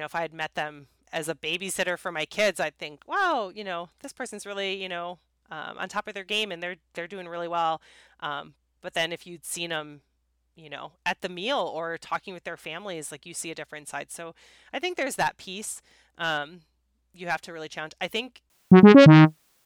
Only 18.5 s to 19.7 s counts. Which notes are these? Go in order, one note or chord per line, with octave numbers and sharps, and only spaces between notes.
F#3
G#3
C#4
D#3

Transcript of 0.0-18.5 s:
know, if I had met them as a babysitter for my kids, I'd think, wow, you know, this person's really, you know, um, on top of their game and they're they're doing really well. Um, but then if you'd seen them, you know, at the meal or talking with their families, like you see a different side. So I think there's that piece. Um, you have to really challenge. I think